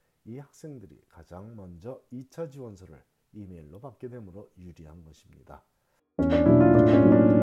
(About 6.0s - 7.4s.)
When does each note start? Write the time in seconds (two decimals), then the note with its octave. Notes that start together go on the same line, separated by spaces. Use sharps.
6.18 E2 C#4
6.32 D4
6.46 B2 F#3 A#3 D4 E4
6.60 F4
6.75 A2 D4
6.93 C#4
7.03 F#3 A#3 D#4
7.12 D4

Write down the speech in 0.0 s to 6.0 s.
이 학생들이 가장 먼저 2차 지원서를 이메일로 받게 되므로 유리한 것입니다.